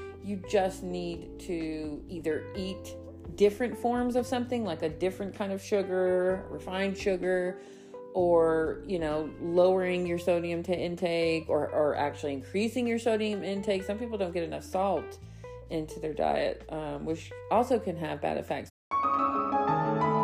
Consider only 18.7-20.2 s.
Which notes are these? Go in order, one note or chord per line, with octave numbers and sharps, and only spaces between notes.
C#6
C#4 D#6
D#6
C#4 E6
G#3 D#6
C#4 G#5
D#3 A5
A3
A3 B5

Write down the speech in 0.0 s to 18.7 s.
You just need to either eat different forms of something like a different kind of sugar refined sugar or you know lowering your sodium to intake or, or actually increasing your sodium intake. Some people don't get enough salt into their diet um, which also can have bad effects.